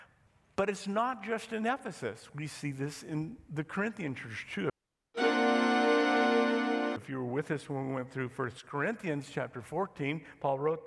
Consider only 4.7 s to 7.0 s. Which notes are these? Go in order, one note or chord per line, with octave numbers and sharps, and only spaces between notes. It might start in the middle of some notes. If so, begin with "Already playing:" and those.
A#3 C4 D4 F4 A#4 F#5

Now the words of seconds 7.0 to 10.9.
If you were with us when we went through 1 Corinthians chapter 14, Paul wrote